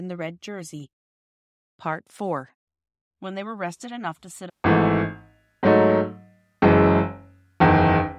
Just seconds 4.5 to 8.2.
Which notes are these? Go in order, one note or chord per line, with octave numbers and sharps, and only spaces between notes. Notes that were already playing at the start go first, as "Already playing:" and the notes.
G#1 G#2 E3 A3
G#2 F#3 A3 D#4
F#1 F#2 E3 G#3
F#1 E2 D#3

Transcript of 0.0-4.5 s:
in the Red Jersey Part 4 When they were rested enough to sit